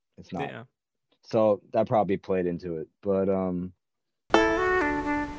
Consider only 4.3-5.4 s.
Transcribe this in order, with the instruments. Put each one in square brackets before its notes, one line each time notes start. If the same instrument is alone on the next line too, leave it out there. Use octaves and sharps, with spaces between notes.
[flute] E4 [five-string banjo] A4
[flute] F#4
D4
D4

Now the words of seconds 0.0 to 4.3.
it's not. Yeah. So that probably played into it, but um,